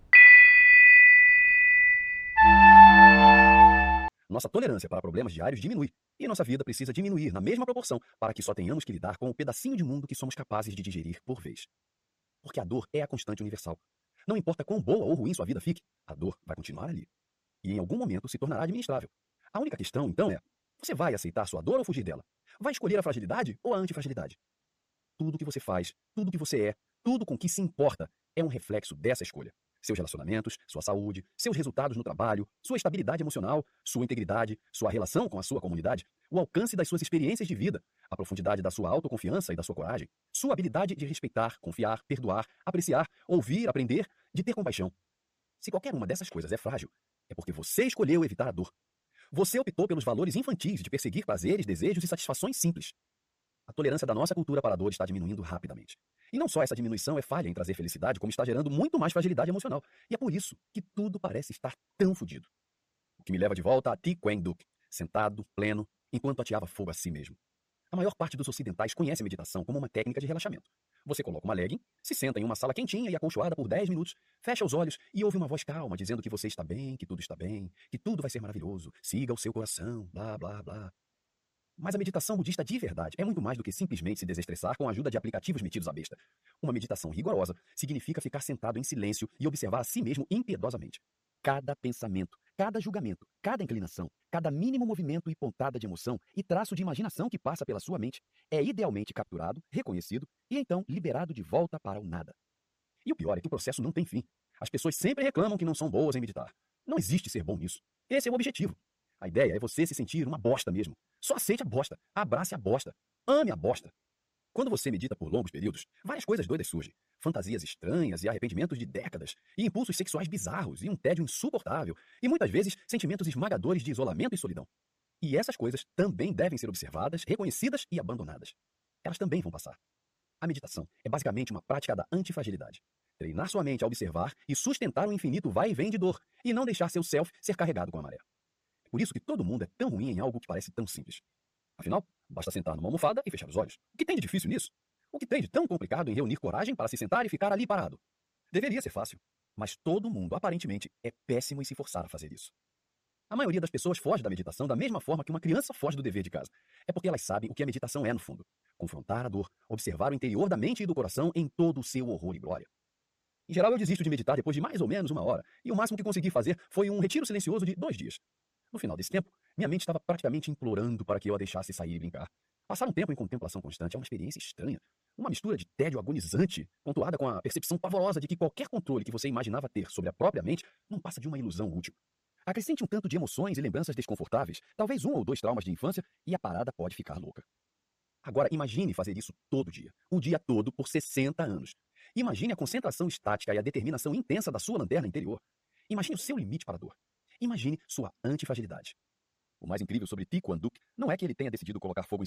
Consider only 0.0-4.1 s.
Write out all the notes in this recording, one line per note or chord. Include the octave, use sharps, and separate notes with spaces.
B6 D#7
C2 A5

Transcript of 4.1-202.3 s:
Nossa tolerância para problemas diários diminui e nossa vida precisa diminuir na mesma proporção para que só tenhamos que lidar com o pedacinho de mundo que somos capazes de digerir por vez. Porque a dor é a constante universal. Não importa quão boa ou ruim sua vida fique, a dor vai continuar ali. E em algum momento se tornará administrável. A única questão, então, é: você vai aceitar sua dor ou fugir dela? Vai escolher a fragilidade ou a antifragilidade? Tudo que você faz, tudo que você é, tudo com que se importa é um reflexo dessa escolha. Seus relacionamentos, sua saúde, seus resultados no trabalho, sua estabilidade emocional, sua integridade, sua relação com a sua comunidade, o alcance das suas experiências de vida, a profundidade da sua autoconfiança e da sua coragem, sua habilidade de respeitar, confiar, perdoar, apreciar, ouvir, aprender, de ter compaixão. Se qualquer uma dessas coisas é frágil, é porque você escolheu evitar a dor. Você optou pelos valores infantis de perseguir prazeres, desejos e satisfações simples. A tolerância da nossa cultura para a dor está diminuindo rapidamente. E não só essa diminuição é falha em trazer felicidade, como está gerando muito mais fragilidade emocional. E é por isso que tudo parece estar tão fodido. O que me leva de volta a Ti Quen Duc, sentado, pleno, enquanto ateava fogo a si mesmo. A maior parte dos ocidentais conhece a meditação como uma técnica de relaxamento. Você coloca uma legging, se senta em uma sala quentinha e aconchoada por 10 minutos, fecha os olhos e ouve uma voz calma dizendo que você está bem, que tudo está bem, que tudo vai ser maravilhoso, siga o seu coração, blá, blá, blá. Mas a meditação budista de verdade é muito mais do que simplesmente se desestressar com a ajuda de aplicativos metidos à besta. Uma meditação rigorosa significa ficar sentado em silêncio e observar a si mesmo impiedosamente. Cada pensamento, cada julgamento, cada inclinação, cada mínimo movimento e pontada de emoção e traço de imaginação que passa pela sua mente é idealmente capturado, reconhecido e então liberado de volta para o nada. E o pior é que o processo não tem fim. As pessoas sempre reclamam que não são boas em meditar. Não existe ser bom nisso. Esse é o objetivo. A ideia é você se sentir uma bosta mesmo. Só aceite a bosta, abrace a bosta, ame a bosta. Quando você medita por longos períodos, várias coisas doidas surgem. Fantasias estranhas e arrependimentos de décadas, e impulsos sexuais bizarros e um tédio insuportável, e muitas vezes sentimentos esmagadores de isolamento e solidão. E essas coisas também devem ser observadas, reconhecidas e abandonadas. Elas também vão passar. A meditação é basicamente uma prática da antifragilidade. Treinar sua mente a observar e sustentar o infinito vai e vem de dor, e não deixar seu self ser carregado com a maré. Por isso que todo mundo é tão ruim em algo que parece tão simples. Afinal, basta sentar numa almofada e fechar os olhos. O que tem de difícil nisso? O que tem de tão complicado em reunir coragem para se sentar e ficar ali parado? Deveria ser fácil, mas todo mundo, aparentemente, é péssimo em se forçar a fazer isso. A maioria das pessoas foge da meditação da mesma forma que uma criança foge do dever de casa. É porque elas sabem o que a meditação é no fundo. Confrontar a dor, observar o interior da mente e do coração em todo o seu horror e glória. Em geral, eu desisto de meditar depois de mais ou menos uma hora, e o máximo que consegui fazer foi um retiro silencioso de dois dias. No final desse tempo, minha mente estava praticamente implorando para que eu a deixasse sair e brincar. Passar um tempo em contemplação constante é uma experiência estranha. Uma mistura de tédio agonizante, pontuada com a percepção pavorosa de que qualquer controle que você imaginava ter sobre a própria mente não passa de uma ilusão útil. Acrescente um tanto de emoções e lembranças desconfortáveis, talvez um ou dois traumas de infância, e a parada pode ficar louca. Agora, imagine fazer isso todo dia, o dia todo, por 60 anos. Imagine a concentração estática e a determinação intensa da sua lanterna interior. Imagine o seu limite para a dor. Imagine sua antifragilidade. O mais incrível sobre Tico Anduk não é que ele tenha decidido colocar fogo em